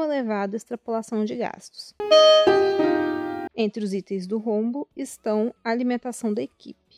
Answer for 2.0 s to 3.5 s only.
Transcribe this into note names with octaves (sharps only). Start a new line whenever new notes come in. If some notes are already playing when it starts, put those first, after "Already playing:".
Already playing: G#4
D#5
G4
D#4
F4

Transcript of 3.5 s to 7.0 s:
Entre os itens do rombo estão a alimentação da equipe.